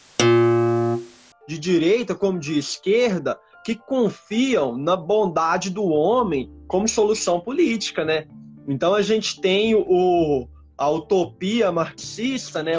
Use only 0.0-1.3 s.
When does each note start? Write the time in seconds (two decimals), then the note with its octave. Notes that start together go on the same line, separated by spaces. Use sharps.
0.19 A#2